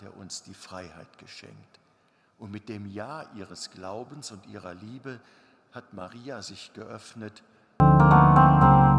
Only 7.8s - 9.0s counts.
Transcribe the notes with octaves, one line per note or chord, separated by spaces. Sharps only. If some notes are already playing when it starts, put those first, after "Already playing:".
Already playing: D2 D3 F3 C4 D#4
A#3
A3 B3
A#3 C4
C#2 C#3 F#3 A#3 C4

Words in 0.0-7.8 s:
er uns die Freiheit geschenkt. Und mit dem Ja ihres Glaubens und ihrer Liebe hat Maria sich geöffnet,